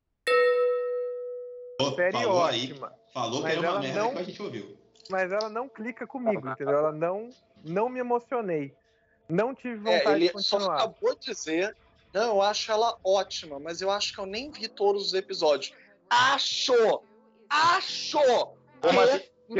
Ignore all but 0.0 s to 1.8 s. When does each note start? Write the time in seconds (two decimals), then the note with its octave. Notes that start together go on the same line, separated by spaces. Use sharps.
0.27 B4 A#6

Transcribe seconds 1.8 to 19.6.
a série falou ótima. Aí, falou que era uma merda não, que a gente ouviu. Mas ela não clica comigo, entendeu? Ela não, não me emocionei. Não tive é, vontade é, ele de continuar. Só acabou de dizer não, eu acho ela ótima, mas eu acho que eu nem vi todos os episódios. Acho! Acho! É